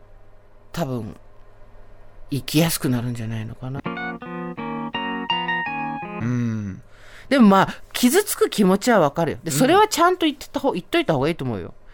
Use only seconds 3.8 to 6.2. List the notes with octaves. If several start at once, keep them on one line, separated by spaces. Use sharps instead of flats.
F3 A#3 C#4
F#5
F3 B3
D#3 A#3 C#4
F#3 A#3 C#4 A#5
F3 B3 A#5
A#5
D#3 A#3 C#4 G#5
F3 G#3